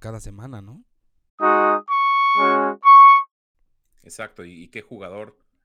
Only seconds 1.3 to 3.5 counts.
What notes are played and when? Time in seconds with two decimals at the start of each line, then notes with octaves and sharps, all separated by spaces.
1.40 G#3 D#4 F#4 D#6
1.88 C#6
2.36 G#3 C#4 F#4
2.84 C#6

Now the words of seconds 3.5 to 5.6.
Exacto, y, qué jugador